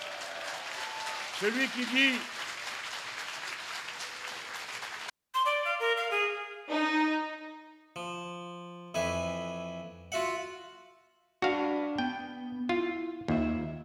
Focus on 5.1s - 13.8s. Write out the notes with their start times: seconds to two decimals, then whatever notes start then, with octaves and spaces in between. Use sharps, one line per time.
5.34 C6
5.46 D5
5.65 F5
5.80 A#4
5.97 F5
6.11 G#4
6.71 D#4
7.96 F3
8.94 F2 E3 B4 G#5
10.12 F4 F#4 E5 F#5
11.42 D4 F#4 B4 F5
11.98 B3 G5
12.69 E4 F4
13.28 D#2 F4 E5